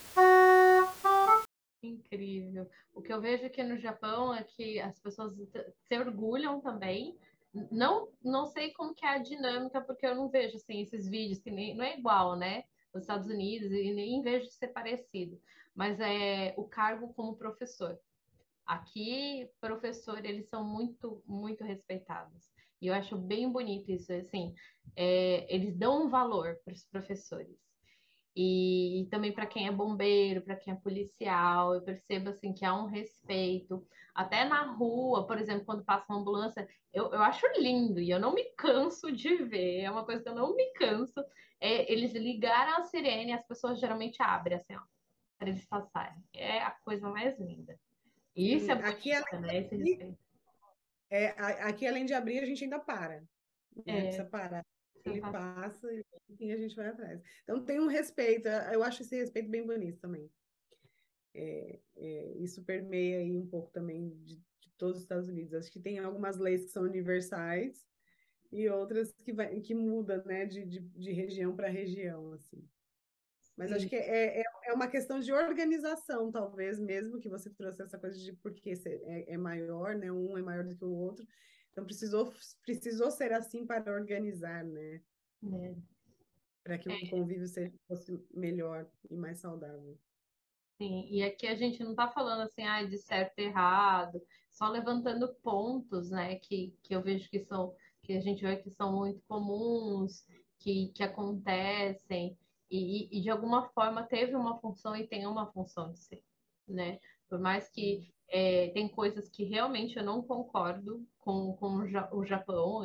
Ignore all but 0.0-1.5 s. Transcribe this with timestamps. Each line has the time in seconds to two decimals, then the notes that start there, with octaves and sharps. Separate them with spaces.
0.17 F#4
1.05 G4
1.27 A4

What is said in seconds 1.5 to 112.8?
Incrível. O que eu vejo aqui no Japão é que as pessoas se orgulham também. Não, não sei como que é a dinâmica, porque eu não vejo assim esses vídeos que nem, não é igual, né? Nos Estados Unidos e nem vejo ser parecido. Mas é o cargo como professor. Aqui, professor, eles são muito, muito respeitados. E eu acho bem bonito isso, assim, é, eles dão um valor para os professores. E, também para quem é bombeiro, para quem é policial, eu percebo assim que há um respeito. Até na rua, por exemplo, quando passa uma ambulância, eu, eu acho lindo e eu não me canso de ver. É uma coisa que eu não me canso. É, eles ligaram a sirene e as pessoas geralmente abrem assim, ó, para eles passarem. É a coisa mais linda. Isso é aqui, bonito, né? Esse é, aqui, além de abrir, a gente ainda para. Né? É. Precisa parar. Ele passa e a gente vai atrás. Então tem um respeito, eu acho esse respeito bem bonito também. É, é, isso permeia aí um pouco também de, de, todos os Estados Unidos. Acho que tem algumas leis que são universais e outras que, vai, que mudam né, de, de, de região para região. Assim. Mas Sim. acho que é, é, é, uma questão de organização, talvez, mesmo que você trouxe essa coisa de porque é, é maior, né? Um é maior do que o outro. Então precisou, precisou ser assim para organizar, né? É. Para que o é. convívio seja, fosse melhor e mais saudável. Sim, e aqui a gente não está falando assim, ah, de certo e errado, só levantando pontos, né, que, que eu vejo que são, que a gente vê que são muito comuns, que, que acontecem, e, e, de alguma forma teve uma função e tem uma função de ser, né? Por mais que é, tem coisas que realmente eu não concordo com, com o Japão